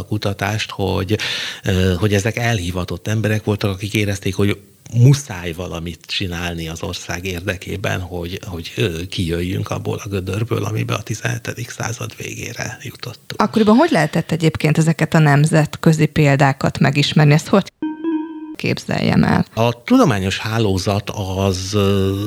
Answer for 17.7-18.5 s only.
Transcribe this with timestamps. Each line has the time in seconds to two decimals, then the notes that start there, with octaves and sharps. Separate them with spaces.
17.82 D#4
18.04 E4
18.12 D#4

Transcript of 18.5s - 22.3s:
képzeljem el? A tudományos hálózat az